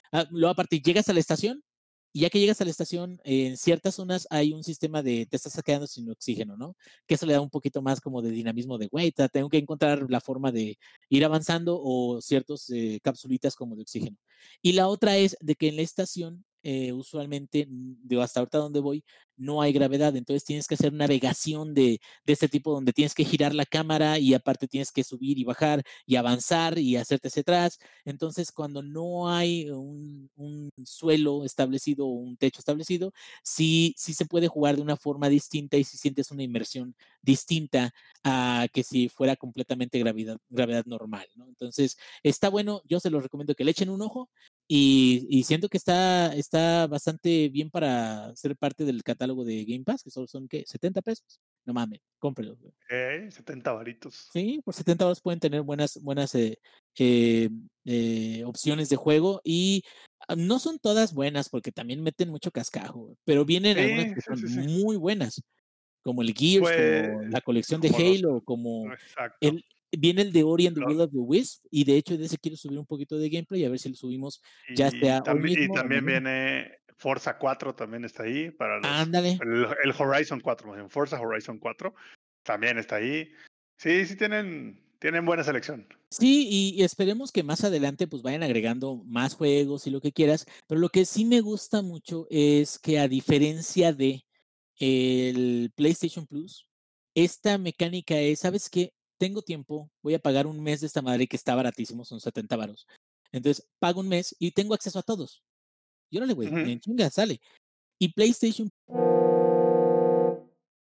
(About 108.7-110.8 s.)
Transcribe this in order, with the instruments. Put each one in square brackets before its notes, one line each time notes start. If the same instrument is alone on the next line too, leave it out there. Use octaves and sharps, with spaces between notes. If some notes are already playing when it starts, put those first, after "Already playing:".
[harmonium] D#3 F3 B3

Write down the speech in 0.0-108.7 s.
ah, aparte, llegas a la estación y ya que llegas a la estación, en ciertas zonas hay un sistema de te estás quedando sin oxígeno, ¿no? Que eso le da un poquito más como de dinamismo de, güey, tengo que encontrar la forma de ir avanzando o ciertos eh, capsulitas como de oxígeno. Y la otra es de que en la estación eh, usualmente, de hasta ahorita donde voy, no hay gravedad, entonces tienes que hacer navegación de, de, este tipo donde tienes que girar la cámara y aparte tienes que subir y bajar y avanzar y hacerte hacia atrás. Entonces, cuando no hay un, suelo establecido o un techo establecido, sí, sí se puede jugar de una forma distinta y si sientes una inmersión distinta a que si fuera completamente gravedad, gravedad normal, ¿no? Entonces, está bueno, yo se los recomiendo que le echen un ojo. Y, y, siento que está, está bastante bien para ser parte del catálogo de Game Pass, que solo son, ¿qué? ¿70 pesos? No mames, cómprelo. Eh, 70 varitos. Sí, por 70 dólares pueden tener buenas, buenas eh, eh, eh, opciones de juego y no son todas buenas porque también meten mucho cascajo, pero vienen algunas que son sí, sí, muy buenas, como el Gears, pues, como la colección de Halo, como el, viene el de Ori and the Will of the Wisp y de hecho de ese quiero subir un poquito de gameplay a ver si lo subimos ya sea y también, mismo, y también viene Forza 4 también está ahí para los, Ándale. El, el, Horizon 4 en Forza Horizon 4 también está ahí. Sí sí tienen tienen buena selección. Sí y, y esperemos que más adelante pues vayan agregando más juegos y lo que quieras pero lo que sí me gusta mucho es que a diferencia de el PlayStation Plus esta mecánica es sabes qué tengo tiempo, voy a pagar un mes de esta madre que está baratísimo, son 70 varos. Entonces, pago un mes y tengo acceso a todos. Yo no le voy, uh -huh. en chinga, sale. Y PlayStation